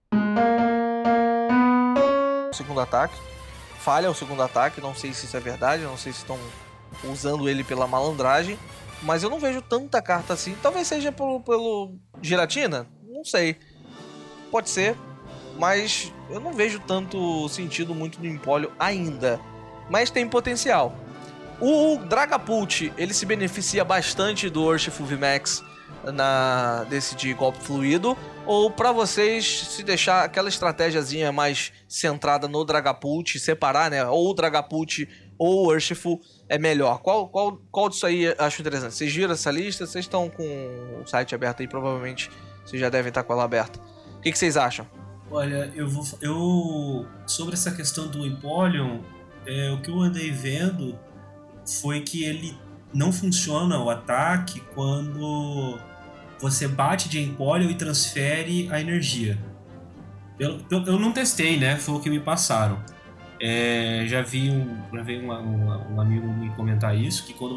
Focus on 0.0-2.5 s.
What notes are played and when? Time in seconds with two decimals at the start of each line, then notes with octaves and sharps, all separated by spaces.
0.12 G#3
0.36 A#3
0.58 A#3
1.05 A#3
1.49 B3
1.96 C#4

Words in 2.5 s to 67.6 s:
segundo ataque. Falha o segundo ataque, não sei se isso é verdade, não sei se estão usando ele pela malandragem. Mas eu não vejo tanta carta assim. Talvez seja pelo, pelo Giratina? Não sei. Pode ser. Mas eu não vejo tanto sentido muito no Empólio ainda. Mas tem potencial. O Dragapult, ele se beneficia bastante do Worshipful VMAX na desse de golpe fluido ou para vocês se deixar aquela estratégiazinha mais centrada no Dragapult, separar, né, ou o Dragapult ou o Worshipful é melhor? Qual, qual, qual disso aí acho interessante? Vocês viram essa lista? Vocês estão com o site aberto aí, provavelmente vocês já devem estar com ela aberta. O que, que vocês acham? Olha, eu vou. Eu. Sobre essa questão do Empoleon, é, o que eu andei vendo foi que ele não funciona o ataque quando você bate de Empoleon e transfere a energia. Eu, eu, eu, não testei, né? Foi o que me passaram. É, já vi, um, já vi um, um, um, amigo me comentar isso, que quando